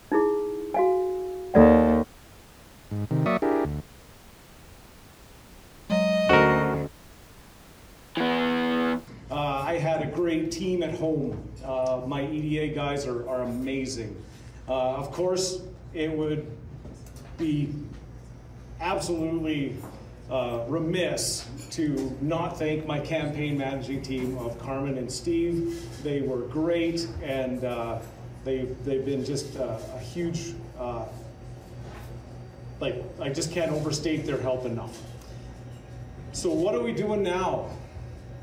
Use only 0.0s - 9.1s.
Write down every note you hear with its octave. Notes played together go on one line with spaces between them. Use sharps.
D#4 E4 G#4
F#4 F5 G#5
D#2 A4 D5 F#5
G#2
C3 D#3
F#3 A#3 D5 E5 C#6 D#6
D4 E4 G4 G#4 A#4
D2
F#3 G#3 D#5
D2 C#4 F#4 A4 A#4 C5
E3 B3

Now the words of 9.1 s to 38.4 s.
Uh, I had a great team at home. Uh, my EDA guys are, are amazing. Uh, of course, it would be absolutely uh, remiss to not thank my campaign managing team of Carmen and Steve. They were great, and uh, they they've been just uh, a huge. Uh, like I just can't overstate their help enough. So what are we doing now?